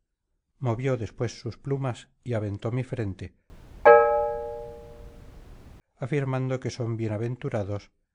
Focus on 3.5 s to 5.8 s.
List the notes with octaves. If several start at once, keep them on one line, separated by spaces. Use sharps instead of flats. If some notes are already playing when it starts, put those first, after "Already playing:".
A#4 D5 G#5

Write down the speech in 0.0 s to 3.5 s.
movió después sus plumas y aventó mi frente